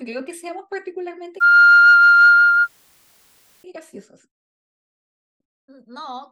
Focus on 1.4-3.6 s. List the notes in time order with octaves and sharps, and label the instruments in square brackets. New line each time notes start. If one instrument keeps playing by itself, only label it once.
[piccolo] F6